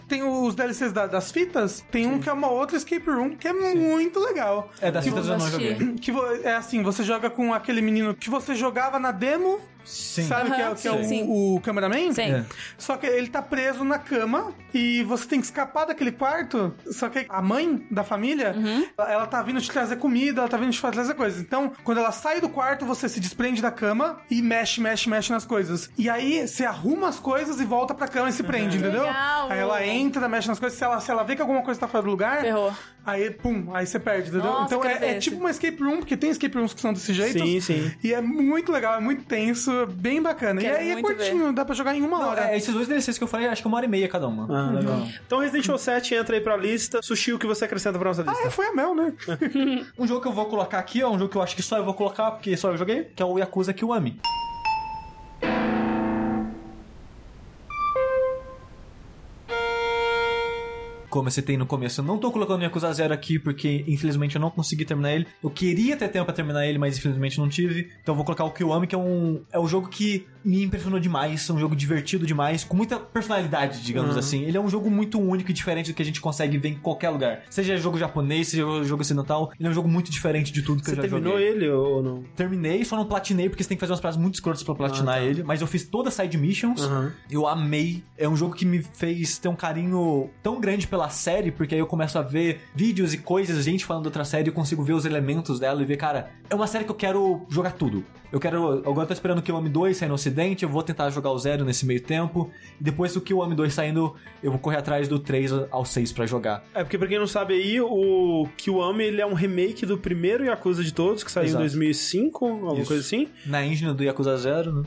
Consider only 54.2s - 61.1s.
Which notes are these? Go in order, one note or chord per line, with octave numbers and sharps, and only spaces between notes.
A#5
A5
A2 B3 E4 B4
D6
C5
A#4 F5